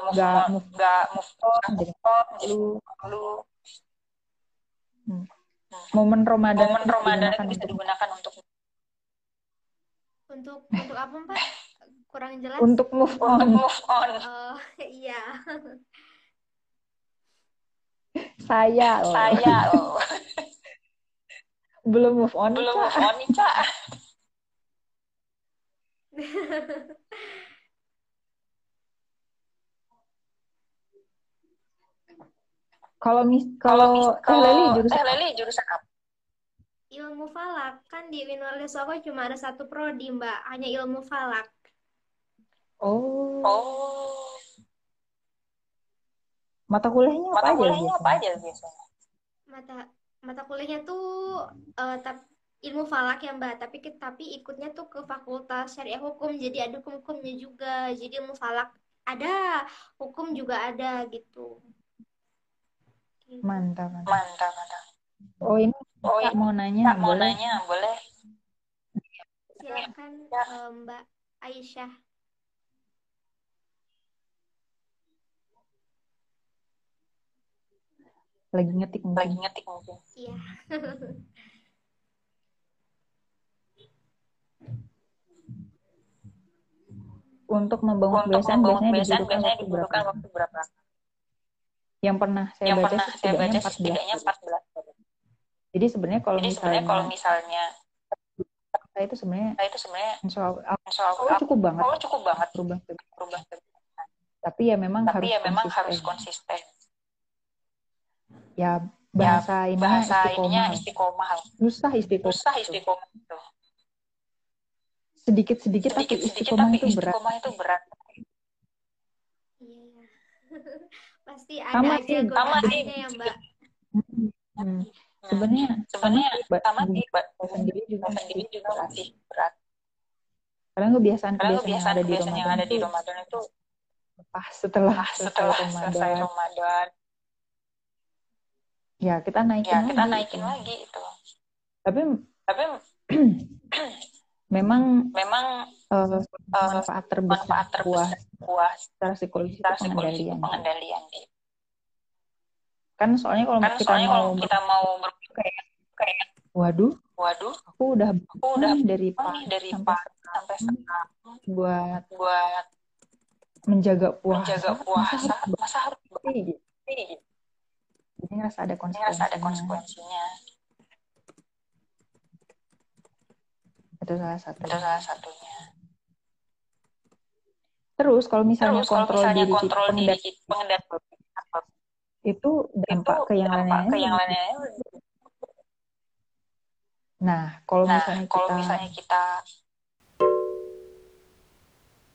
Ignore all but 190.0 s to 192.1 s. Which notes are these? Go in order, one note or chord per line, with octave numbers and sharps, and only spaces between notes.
F#4 A4 B4 D5 C6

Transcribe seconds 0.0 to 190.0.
move nggak on, move nggak move on, jadi on, jadi lu lu hmm. momen Ramadan momen Ramadan digunakan itu bisa untuk digunakan untuk Untuk untuk apa, Mbak? Kurang jelas? untuk move untuk on. move on. Oh, iya. Saya loh. Saya loh, belum move on, belum move on nih, Cak. Kalau mis Kalau kalau Leli jurusan Leli jurusan apa? Ilmu falak kan di Winwales aku cuma ada satu prodi, Mbak, hanya ilmu falak. oh Oh, mata kuliahnya apa mata aja kuliahnya apa aja biasanya? Mata mata kuliahnya tuh eh, tap- ilmu falak ya, Mbak, tapi tapi ikutnya tuh ke Fakultas Syariah Hukum, jadi ada hukum-hukumnya juga. Jadi ilmu falak ada, hukum juga ada gitu. Gitu. Mantap, mantap. Mantap, mantap. Oh ini Oh, ini mau nanya, Kak mau boleh? nanya, boleh? Silakan Ya. Mbak Aisyah. Lagi ngetik Lagi mungkin. ngetik mungkin. Iya. Untuk membangun Untuk kebiasaan membangun biasanya kebiasaan dibutuhkan biasanya waktu berapa? dibutuhkan waktu berapa? Yang pernah saya Yang baca pernah saya setidaknya baca 14 setidaknya 14. Jadi sebenarnya kalau Jadi misalnya kalau misalnya saya itu sebenarnya saya itu sebenarnya Allah soal Allah cukup banget Allah cukup banget berubah berubah. Tapi ya memang Tapi harus ya memang konsisten. harus konsisten. Ya Ya bahasa ininya bahasa ininya istiqomah. istiqomah. Susah istiqomah. Susah itu. istiqomah itu. Sedikit-sedikit tapi istiqomah itu berat. istiqomah itu berat. Iya, iya. Pasti ada Sama aja sih, sama sih. ya, Mbak. Hmm. Hmm. Sebenarnya Sebenarnya sama sama sih, Mbak. Sendiri juga sendiri juga berat. masih berat. Karena kebiasaan Karena kebiasaan yang kebiasaan ada di kebiasaan yang Ramadan ada di itu Ramadan itu lepas setelah ah, selesai setelah selesai Ramadan. Ya kita naikin ya kita lagi naikin itu. lagi itu. Tapi Tapi memang memang eh, manfaat terbesar manfaat terbesar puas secara psikologis secara psikologis pengendalian. pengendalian. Kan soalnya kalau Kan kita soalnya mau kalau kita mau ber kayak kayak waduh, waduh, aku udah aku udah dari pagi dari sampai pagi sampai sekarang buat buat menjaga puasa. menjaga Masa puasa, harus masa harus gitu. berhenti? Jadi ngerasa ada Ini harus ada konsekuensinya. konsekuensinya. Itu salah satu. Itu salah satunya. Terus kalau misalnya Terus kalau kontrol misalnya diri kita, kontrol diri pengendali kita, pengendali itu dampak itu ke yang dampak lainnya. ke yang lainnya. Nah, kalau Nah, misalnya kalau kita misalnya kita